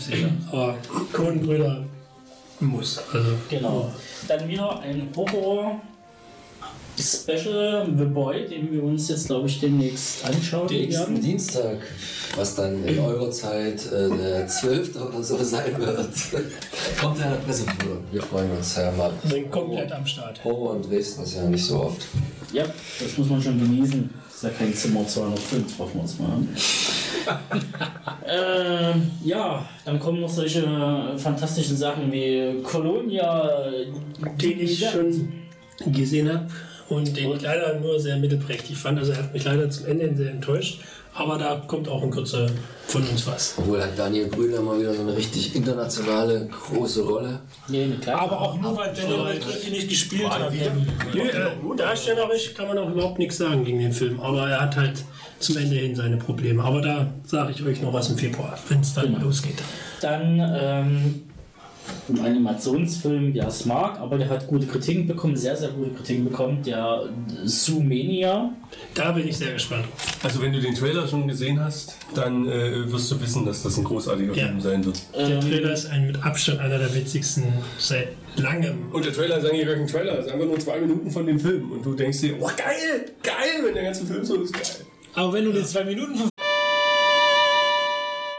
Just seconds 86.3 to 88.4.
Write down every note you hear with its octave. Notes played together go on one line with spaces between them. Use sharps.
D5 B5